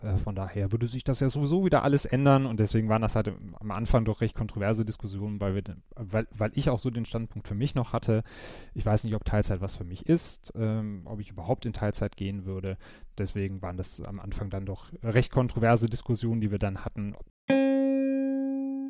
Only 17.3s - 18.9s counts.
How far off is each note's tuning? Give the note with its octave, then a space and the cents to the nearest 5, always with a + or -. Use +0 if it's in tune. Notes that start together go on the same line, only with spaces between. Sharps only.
C#4 -45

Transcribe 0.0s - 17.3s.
Äh, von daher würde sich das ja sowieso wieder alles ändern. Und deswegen waren das halt am Anfang doch recht kontroverse Diskussionen, weil, wir, weil, weil ich auch so den Standpunkt für mich noch hatte. Ich weiß nicht, ob Teilzeit was für mich ist, ähm, ob ich überhaupt in Teilzeit gehen würde. Deswegen waren das am Anfang dann doch recht kontroverse Diskussionen, die wir dann hatten, ob